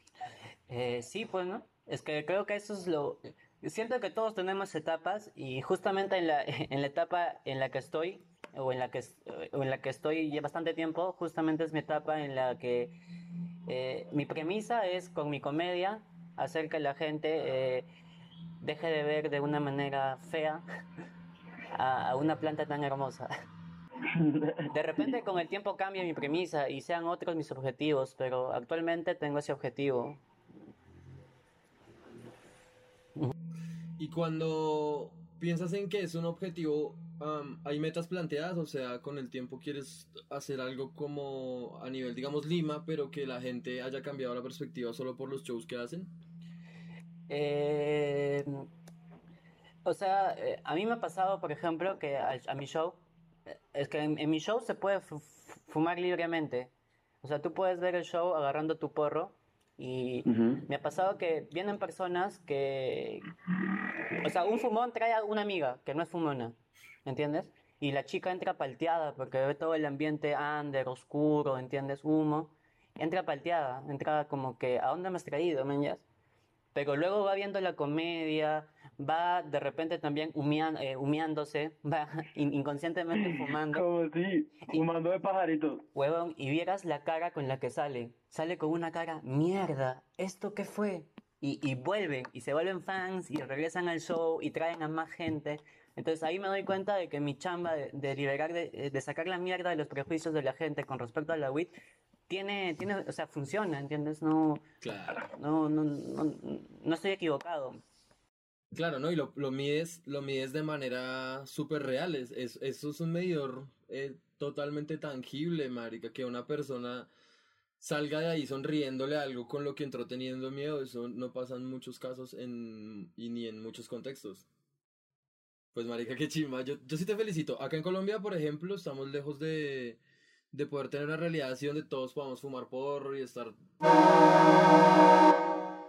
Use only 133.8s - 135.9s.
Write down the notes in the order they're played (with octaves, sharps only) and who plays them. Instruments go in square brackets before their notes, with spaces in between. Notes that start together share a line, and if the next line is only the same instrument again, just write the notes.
[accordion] E3 F#3 D#4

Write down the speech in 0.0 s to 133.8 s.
Eh, sí, pues, ¿no? Es que creo que eso es lo... Siento que todos tenemos etapas y justamente en la, en la etapa en la que estoy, o en la que, o en la que estoy ya bastante tiempo, justamente es mi etapa en la que eh, mi premisa es con mi comedia hacer que la gente eh, deje de ver de una manera fea a, a una planta tan hermosa. De repente con el tiempo cambia mi premisa y sean otros mis objetivos, pero actualmente tengo ese objetivo. Y cuando piensas en que es un objetivo, hay metas planteadas, o sea, con el tiempo quieres hacer algo como a nivel, digamos, Lima, pero que la gente haya cambiado la perspectiva solo por los shows que hacen. Eh, o sea, eh, a mí me ha pasado, por ejemplo, que a, a mi show, eh, es que en, en mi show se puede fu- fu- fumar libremente. O sea, tú puedes ver el show agarrando tu porro y me ha pasado que vienen personas que, o sea, un fumón trae a una amiga que no es fumona, ¿entiendes? Y la chica entra palteada porque ve todo el ambiente under, oscuro, ¿entiendes? Humo. Entra palteada, entra como que, ¿a dónde me has traído, man? ya? Pero luego va viendo la comedia, va de repente también humean- eh, humeándose, va in- inconscientemente fumando, Como si, fumando de pajarito. huevón, y vieras la cara con la que sale. Sale con una cara, mierda, ¿esto qué fue? Y, y vuelven, y se vuelven fans, y regresan al show, y traen a más gente. Entonces ahí me doy cuenta de que mi chamba de, de liberar, de, de sacar la mierda de los prejuicios de la gente con respecto a la WIT, tiene, tiene, o sea, funciona, ¿entiendes? No, Claro. no, no, no, no estoy equivocado. Claro, ¿no? Y lo, lo mides, lo mides de manera súper real. Es, es- eso es un medidor eh, totalmente tangible, marica, que una persona salga de ahí sonriéndole algo con lo que entró teniendo miedo. Eso no pasa en muchos casos en, y ni en muchos contextos. Pues, marica, qué chimba. Yo, yo sí te felicito. Acá en Colombia, por ejemplo, estamos lejos de, de poder tener una realidad así donde todos podamos fumar porro y estar